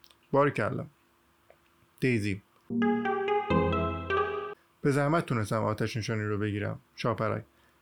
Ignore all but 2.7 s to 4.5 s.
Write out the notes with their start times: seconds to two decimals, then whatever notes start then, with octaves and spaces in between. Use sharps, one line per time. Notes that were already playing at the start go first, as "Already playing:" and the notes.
Already playing: A#2 G3 A#3
2.82 G#4
3.05 G4
3.28 G#4
3.50 F2 E3 G#3 C4 C5
3.72 E5
4.10 G4
4.17 G#4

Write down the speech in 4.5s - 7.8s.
به زحمت تونستم آتش نشانی رو بگیرم. شاپرک